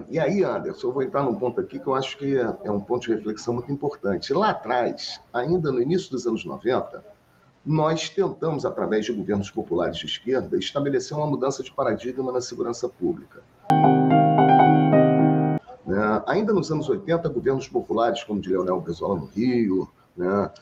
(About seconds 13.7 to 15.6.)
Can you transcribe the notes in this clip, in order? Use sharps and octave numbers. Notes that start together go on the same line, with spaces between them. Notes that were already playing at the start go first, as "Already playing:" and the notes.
Already playing: C3 D#3 F#5 G5
C3 F#5
D#3 F5
C3 F#5
G5
F#5
D#3
C3 D#5
D#3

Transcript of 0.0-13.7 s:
E aí, Anderson, eu vou entrar num ponto aqui que eu acho que é um ponto de reflexão muito importante. Lá atrás, ainda no início dos anos 90, nós tentamos, através de governos populares de esquerda, estabelecer uma mudança de paradigma na segurança pública.